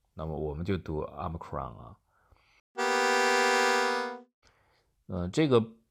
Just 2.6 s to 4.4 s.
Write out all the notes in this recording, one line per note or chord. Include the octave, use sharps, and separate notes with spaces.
A#3 B3 G4